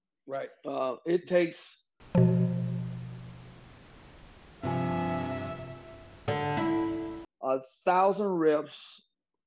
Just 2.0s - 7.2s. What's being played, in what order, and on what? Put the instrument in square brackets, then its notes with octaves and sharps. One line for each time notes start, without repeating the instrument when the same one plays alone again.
[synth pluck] B2 F3
[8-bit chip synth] G2 C3 [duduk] F3 [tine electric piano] C4 F4 G#5 [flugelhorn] E5
[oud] D3
E4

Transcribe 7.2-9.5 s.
a thousand reps